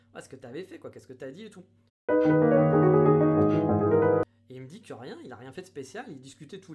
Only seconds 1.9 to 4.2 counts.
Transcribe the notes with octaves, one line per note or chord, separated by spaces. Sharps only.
D#4 B4
D#3
B4
A#3
C#5
D#3
D#3 G#4
F#4
A#3 G#4
D#3 G#4
D#4
G#2
E3
G#2
E3 G#4
A#4
B4